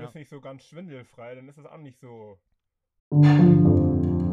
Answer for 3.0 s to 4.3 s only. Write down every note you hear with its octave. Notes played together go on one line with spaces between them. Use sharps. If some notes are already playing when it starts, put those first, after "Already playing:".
D3
F3
F2